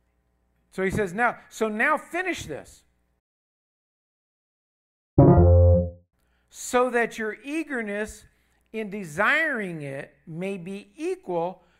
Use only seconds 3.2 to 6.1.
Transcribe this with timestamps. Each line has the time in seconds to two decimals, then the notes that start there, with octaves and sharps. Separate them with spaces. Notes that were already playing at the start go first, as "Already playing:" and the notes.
5.18 C#3
5.28 F3
5.37 F2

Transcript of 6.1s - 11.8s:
so that your eagerness in desiring it may be equal